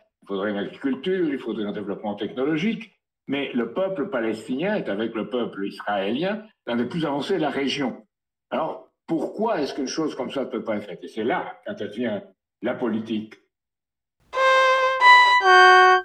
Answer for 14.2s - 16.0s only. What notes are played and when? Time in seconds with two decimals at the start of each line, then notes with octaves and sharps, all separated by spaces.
14.36 C5
15.02 B5
15.43 F#4 G6